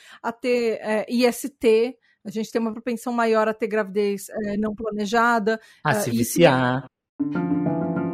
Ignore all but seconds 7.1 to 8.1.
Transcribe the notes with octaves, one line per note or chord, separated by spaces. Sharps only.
D3
F3
D3
E3
F3
F3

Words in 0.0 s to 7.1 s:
a ter é, IST, a gente tem uma propensão maior a ter gravidez é, não planejada. A se isso- viciar.